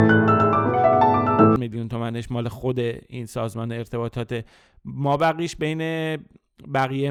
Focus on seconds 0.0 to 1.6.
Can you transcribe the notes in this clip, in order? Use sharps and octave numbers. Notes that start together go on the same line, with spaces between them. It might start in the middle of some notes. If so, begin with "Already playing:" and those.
Already playing: A2 E3 A3 A6
F#6
E6
E6
D6
B2 B3
F#5
E5
F#5
A5
D6
E6
A2 E3 A3 E6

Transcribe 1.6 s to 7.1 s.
میلیون تومنش مال خود این سازمان ارتباطات ما بقیش بین بقیه